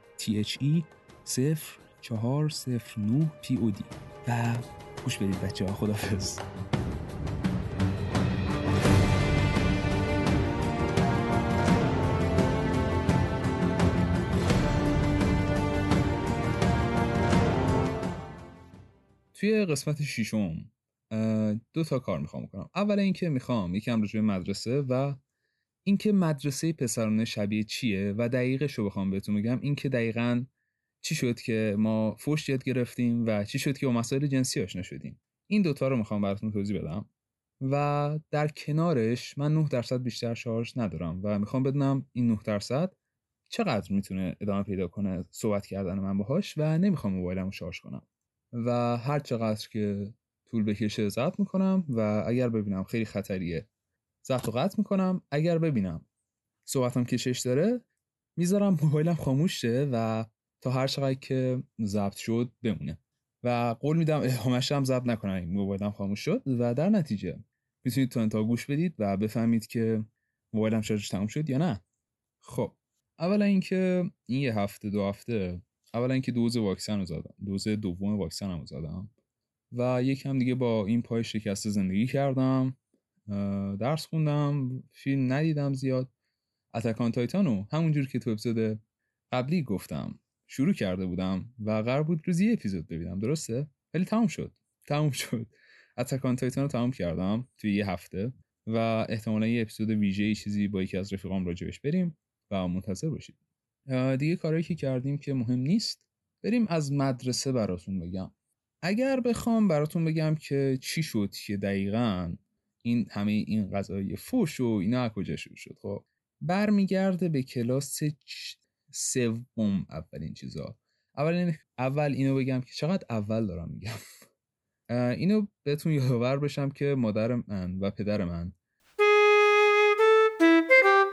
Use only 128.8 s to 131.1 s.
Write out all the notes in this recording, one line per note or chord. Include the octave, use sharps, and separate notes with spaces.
G#4
A4
E4
C5
G4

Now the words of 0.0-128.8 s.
THE 0409 POD و خوش برید بچه ها خدافز توی قسمت ششم دو تا کار می‌خوام کنم اول اینکه می‌خوام یکم راجع به مدرسه و اینکه مدرسه پسرانه شبیه چیه و دقیقش رو بخوام بهتون بگم. اینکه دقیقا چی شد که ما فوش یاد گرفتیم و چی شد که با مسائل جنسی آشنا شدیم. این دوتا رو می‌خوام براتون توضیح بدم. و در کنارش من 9 درصد بیشتر شارژ ندارم و می‌خوام بدونم این 9 درصد چقدر می‌تونه ادامه پیدا کنه صحبت کردن من باهاش و نمی‌خوام موبایلمو شارژ کنم. و هر چقدر که طول بکشه ضبط می‌کنم و اگر ببینم خیلی خطریه ضبط و قطع می‌کنم. اگر ببینم صحبتم کشش داره می‌ذارم موبایلم خاموش شه و تا هر چقدر که ضبط شد بمونه. و قول میدم ادامهش هم ضبط نکنم موبایلم خاموش شد. و در نتیجه می‌تونید تا انتها گوش بدید و بفهمید که موبایلم شارژش تموم شد یا نه. خب اولا اینکه این یه هفته دو هفته اولا اینکه دوز واکسن رو زدم. دوز دوم واکسن رو زدم. و یکم دیگه با این پای شکسته زندگی کردم. درس خوندم فیلم ندیدم زیاد. اتکان تایتانو همونجور که تو اپیزود قبلی گفتم شروع کرده بودم و قرار بود روزی اپیزود ببینم درسته؟ ولی تموم شد. تموم شد. اتکان تایتان رو تموم کردم توی یه هفته و احتمالا یه اپیزود ویژه چیزی با یکی از رفیقام راجبش بریم و منتظر باشید. دیگه کارهایی که کردیم که مهم نیست بریم از مدرسه براتون بگم. اگر بخوام براتون بگم که چی شد که دقیقا این همه این غذای فوش و اینا کجا شروع شد؟ خب برمیگرده به کلاس سوم اولین چیزا. اول اول اینو بگم که چقدر اول دارم میگم. اینو بهتون یادآور بشم که مادر من و پدر من